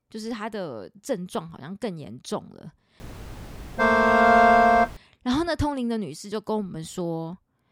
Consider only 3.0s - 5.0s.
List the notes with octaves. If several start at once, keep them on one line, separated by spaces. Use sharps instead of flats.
A3 A#3 C5 F5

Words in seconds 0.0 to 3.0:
就是他的症状好像更严重了。